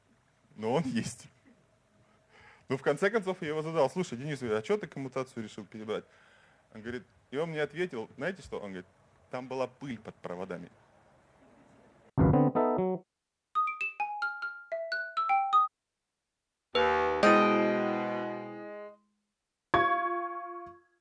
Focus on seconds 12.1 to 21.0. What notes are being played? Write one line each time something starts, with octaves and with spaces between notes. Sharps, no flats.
G#1 C#2 F#2 B4 F5
D3 B3 C4
B3 D#4 A4 E5
F#3
D#6
D7
E7
G#5
F6
F6
E5
F#6
E6
G5
D#6
D#2 B4
B2 G#3 E4 C5 D#5 G5
F4 C#6 G#6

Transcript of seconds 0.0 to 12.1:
но он есть. Ну, в конце концов, я его задал. Слушай, Денис, а что ты коммутацию решил перебрать? Он говорит, и он мне ответил, знаете что? Он говорит, там была пыль под проводами.